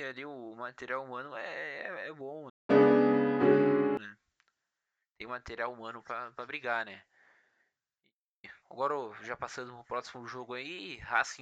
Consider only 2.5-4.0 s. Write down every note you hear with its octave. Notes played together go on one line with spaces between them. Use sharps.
C#3 G#3 B3 D4
D3 G#3 C#4 F#4